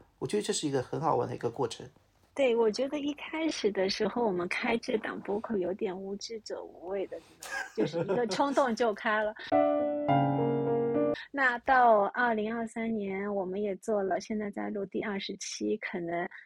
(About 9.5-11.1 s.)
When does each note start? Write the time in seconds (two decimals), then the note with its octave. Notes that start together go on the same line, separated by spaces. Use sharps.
9.52 D4 E5 F#5
9.80 D4
10.08 C#3 F5 G5
10.38 A#3
10.67 A#3
10.94 D4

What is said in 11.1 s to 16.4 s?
那到二零二三年，我们也做了，现在在录第二十期，可能。